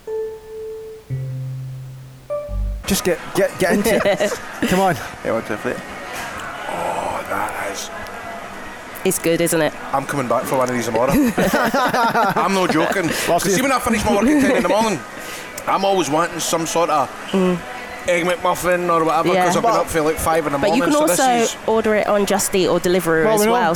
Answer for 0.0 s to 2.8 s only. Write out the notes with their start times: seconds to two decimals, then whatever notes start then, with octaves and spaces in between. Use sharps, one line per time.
0.07 A4
1.10 C3
2.30 D5
2.49 G1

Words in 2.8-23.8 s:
it. Just get get get into it. Come on. Yeah, one, two, three. Oh, that is. It's good, isn't it? I'm coming back for one of these tomorrow. I'm not joking. Because see- see, when I finish my work at 10 in the morning, I'm always wanting some sort of mm. Egg McMuffin or whatever Yeah. because I've been up for like 5 in the But morning. you can so also order it on Just Eat or Deliveroo as we well.